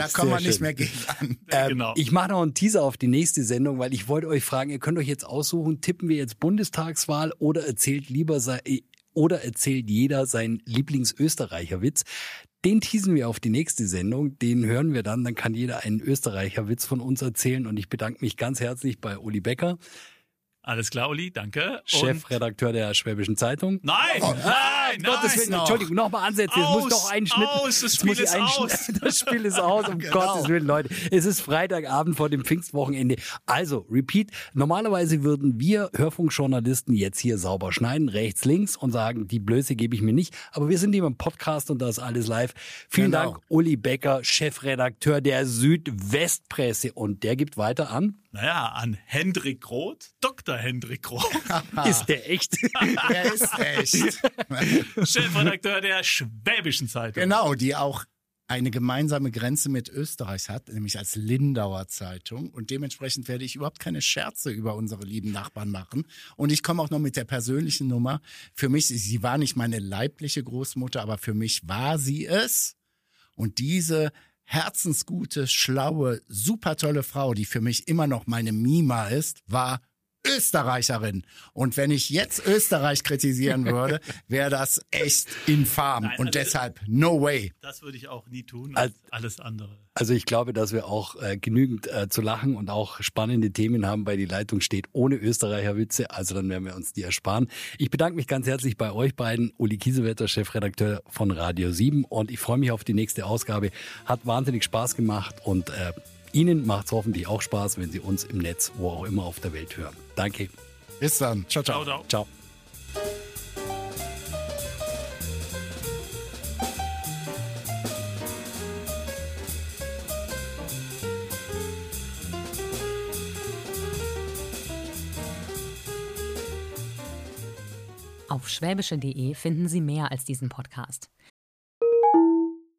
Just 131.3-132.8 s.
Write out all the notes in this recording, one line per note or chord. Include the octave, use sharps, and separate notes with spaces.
A#4
A#4
G#5
E4